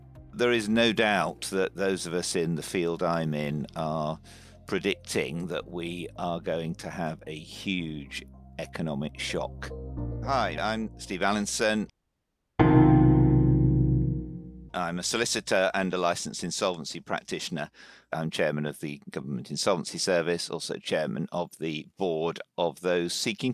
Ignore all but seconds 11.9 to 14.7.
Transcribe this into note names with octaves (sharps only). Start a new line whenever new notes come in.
B1 C3 D#3 F3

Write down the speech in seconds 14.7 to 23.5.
I'm a solicitor and a licensed insolvency practitioner. I'm chairman of the Government Insolvency Service, also chairman of the board of those seeking